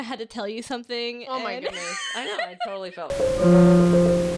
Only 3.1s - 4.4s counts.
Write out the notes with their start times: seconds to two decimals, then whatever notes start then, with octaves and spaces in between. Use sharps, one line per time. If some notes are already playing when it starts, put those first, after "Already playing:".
Already playing: C#5
3.20 C5
3.39 F3 C#5
3.52 C#5
3.66 C#5
3.79 C5
3.93 C5
4.06 C5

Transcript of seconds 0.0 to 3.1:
I had to tell you something. oh my goodness i know i totally felt